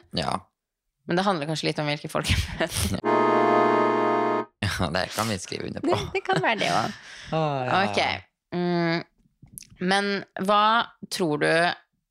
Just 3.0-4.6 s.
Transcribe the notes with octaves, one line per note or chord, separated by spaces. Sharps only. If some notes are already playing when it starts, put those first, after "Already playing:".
B2 A3 A#3 D#4 F4 G#4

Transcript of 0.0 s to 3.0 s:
Ja. Men det handler kanskje litt om hvilke folk jeg møter.